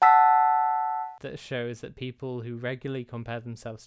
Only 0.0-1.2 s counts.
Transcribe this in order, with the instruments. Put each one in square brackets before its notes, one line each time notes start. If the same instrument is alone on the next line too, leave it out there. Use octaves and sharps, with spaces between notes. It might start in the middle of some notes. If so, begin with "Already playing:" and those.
[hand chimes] F#5 A5 E6 B6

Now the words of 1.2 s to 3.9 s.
that shows that people who regularly compare themselves